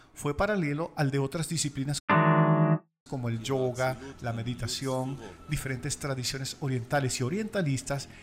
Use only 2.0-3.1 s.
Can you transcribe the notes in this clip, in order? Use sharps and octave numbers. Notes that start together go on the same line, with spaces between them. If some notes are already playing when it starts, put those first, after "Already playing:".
D#3 E3 F#3 G#3 D4